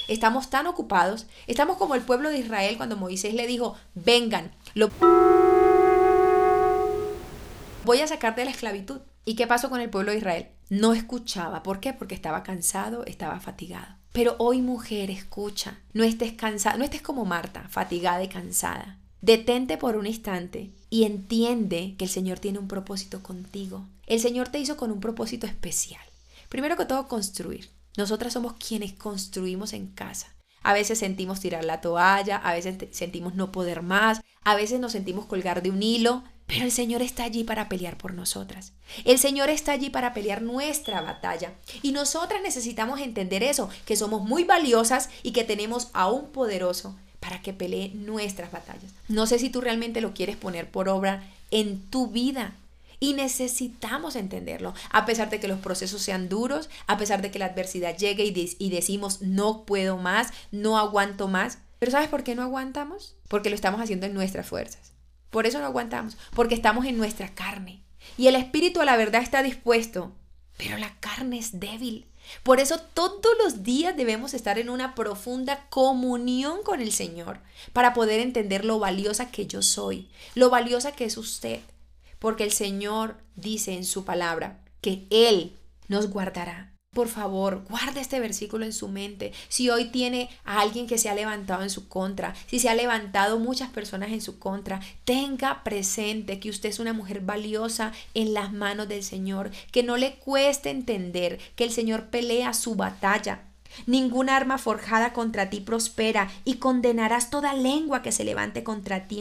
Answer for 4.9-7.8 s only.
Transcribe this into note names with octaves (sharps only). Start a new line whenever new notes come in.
F4 F#4 G#4 E6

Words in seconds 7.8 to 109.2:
voy a sacar de la esclavitud. ¿Y qué pasó con el pueblo de Israel? No escuchaba. ¿Por qué? Porque estaba cansado, estaba fatigado. Pero hoy mujer, escucha, no estés cansada, no estés como Marta, fatigada y cansada. Detente por un instante y entiende que el Señor tiene un propósito contigo. El Señor te hizo con un propósito especial. Primero que todo, construir. Nosotras somos quienes construimos en casa. A veces sentimos tirar la toalla, a veces sentimos no poder más, a veces nos sentimos colgar de un hilo, pero el Señor está allí para pelear por nosotras. El Señor está allí para pelear nuestra batalla. Y nosotras necesitamos entender eso, que somos muy valiosas y que tenemos a un poderoso para que pelee nuestras batallas. No sé si tú realmente lo quieres poner por obra en tu vida. Y necesitamos entenderlo, a pesar de que los procesos sean duros, a pesar de que la adversidad llegue y, decimos no puedo más, no aguanto más. Pero ¿sabes por qué no aguantamos? Porque lo estamos haciendo en nuestras fuerzas. Por eso no aguantamos, porque estamos en nuestra carne. Y el espíritu a la verdad está dispuesto, pero la carne es débil. Por eso todos los días debemos estar en una profunda comunión con el Señor para poder entender lo valiosa que yo soy, lo valiosa que es usted, porque el Señor dice en su palabra que Él nos guardará. Por favor, guarde este versículo en su mente. Si hoy tiene a alguien que se ha levantado en su contra, si se ha levantado muchas personas en su contra, tenga presente que usted es una mujer valiosa en las manos del Señor, que no le cueste entender que el Señor pelea su batalla. Ninguna arma forjada contra ti prospera y condenarás toda lengua que se levante contra ti